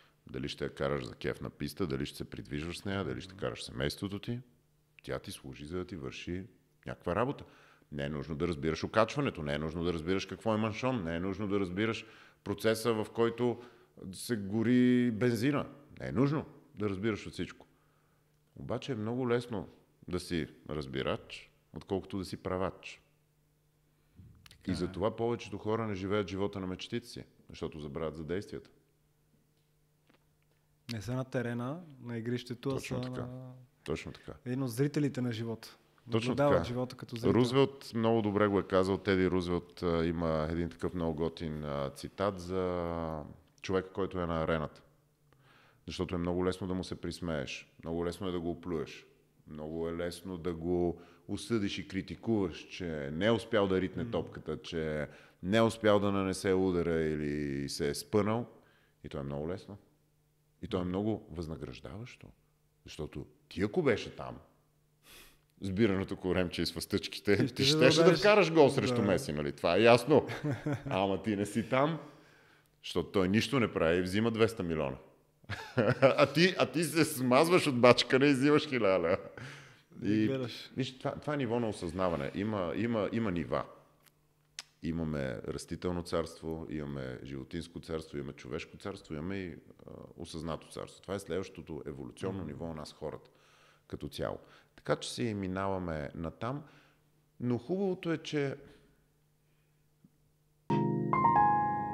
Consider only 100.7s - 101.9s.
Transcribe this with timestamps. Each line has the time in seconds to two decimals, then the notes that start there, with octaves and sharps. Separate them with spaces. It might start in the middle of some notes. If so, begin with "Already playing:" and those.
Already playing: C3 D#3 G#3 F4 A#5
101.13 C6
101.24 A#5
101.36 G#5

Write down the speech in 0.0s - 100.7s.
дали ще я караш за кеф на писта, дали ще се придвижваш с нея, дали ще караш семейството ти, тя ти служи за да ти върши някаква работа. Не е нужно да разбираш окачването, не е нужно да разбираш какво е маншон, не е нужно да разбираш процеса, в който се гори бензина. Не е нужно да разбираш от всичко. Обаче е много лесно да си разбирач, отколкото да си правач. Така и за това повечето хора не живеят живота на мечтите си защото забравят за действията. Не са на терена, на игрището, Точно а са така. на... Точно така. Един от зрителите на живота. Точно така. живота като зрител. Рузвелт много добре го е казал. Теди Рузвелт има един такъв много готин цитат за човека, който е на арената. Защото е много лесно да му се присмееш. Много лесно е да го оплюеш. Много е лесно да го осъдиш и критикуваш, че не е успял да ритне топката, че не е успял да нанесе удара или се е спънал. И то е много лесно. И то е много възнаграждаващо. Защото ти ако беше там, сбираното коремче и с въстъчките, ти щеше да, да вкараш гол срещу да. Меси, нали? Това е ясно. Ама ти не си там, защото той нищо не прави и взима 200 милиона. а, ти, а ти се смазваш от бачкане и взимаш хиляда. И, виж, това, това е ниво на осъзнаване. Има, има, има нива. Имаме растително царство, имаме животинско царство, имаме човешко царство, имаме и а, осъзнато царство. Това е следващото еволюционно mm-hmm. ниво на нас хората като цяло. Така че си минаваме натам, но хубавото е, че